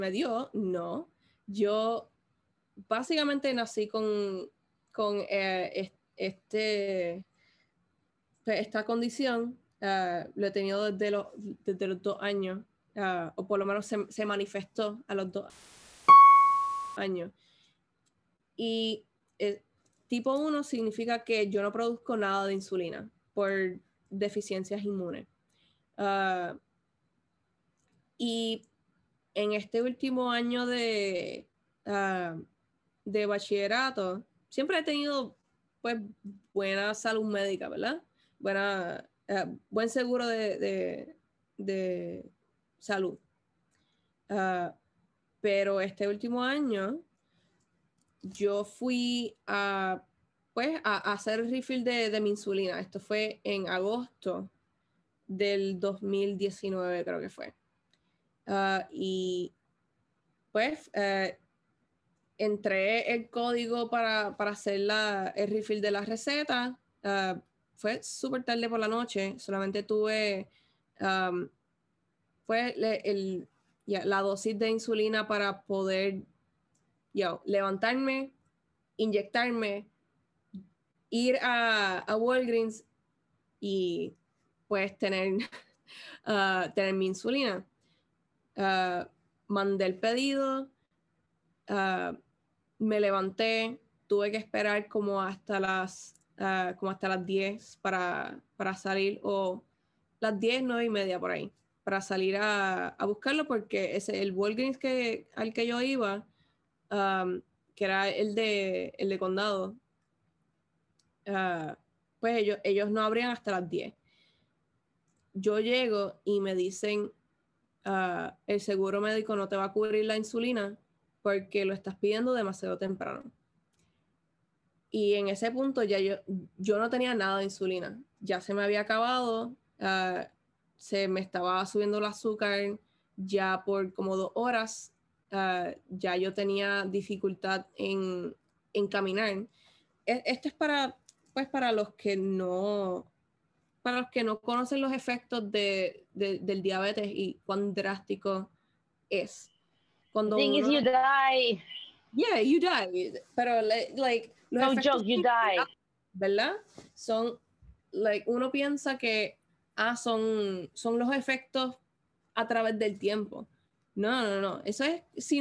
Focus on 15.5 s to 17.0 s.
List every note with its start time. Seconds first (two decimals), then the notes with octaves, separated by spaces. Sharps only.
16.08 C#6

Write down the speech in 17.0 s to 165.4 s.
años. Y eh, tipo 1 significa que yo no produzco nada de insulina por deficiencias inmunes. Y en este último año de, de bachillerato, siempre he tenido pues buena salud médica, ¿verdad? Buena, eh, buen seguro de, salud. Ah, pero este último año yo fui a, pues, a, hacer el refill de, mi insulina. Esto fue en agosto del 2019, creo que fue. Ah, y pues eh, entré el código para, hacer la, el refill de la receta. Ah, fue súper tarde por la noche, solamente tuve fue el, la dosis de insulina para poder levantarme, inyectarme, ir a, a Walgreens y pues tener, ah, tener mi insulina. Uh, mandé el pedido, me levanté, tuve que esperar como hasta las, uh, como hasta las 10 para, para, salir, o las 10, 9 y media por ahí, para salir a, a buscarlo, porque ese, el Walgreens que, al que yo iba, que era el de, el de condado, uh, pues ellos, ellos no abrían hasta las 10. Yo llego y me dicen, el seguro médico no te va a cubrir la insulina porque lo estás pidiendo demasiado temprano. Y en ese punto ya yo, yo no tenía nada de insulina, ya se me había acabado, ah, se me estaba subiendo el azúcar ya por como dos horas, ah, ya yo tenía dificultad en, en caminar. E, esto es para, pues para los que no, para los que no conocen los efectos de, del diabetes y cuán drástico es. Cuando thing is, you die. Yeah, you die. Pero, like, no joke, you die. ¿Verdad? Son, like, uno piensa que, ah, son, son los efectos a través del tiempo. No, no, no. Eso es si